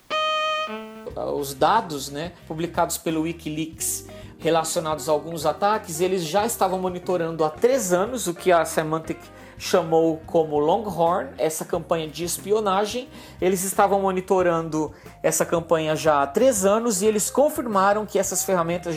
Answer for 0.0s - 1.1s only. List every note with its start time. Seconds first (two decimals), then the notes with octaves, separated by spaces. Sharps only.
0.11 D#5
0.70 A3